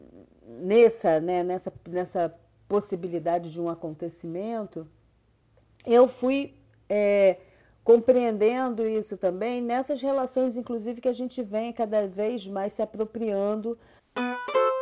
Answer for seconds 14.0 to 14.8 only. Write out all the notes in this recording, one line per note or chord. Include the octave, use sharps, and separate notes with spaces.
B3 B4
D5
F#4 A4 C5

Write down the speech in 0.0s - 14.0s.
nessa, né, nessa, nessa possibilidade de um acontecimento, eu fui é, compreendendo isso também nessas relações, inclusive, que a gente vem cada vez mais se apropriando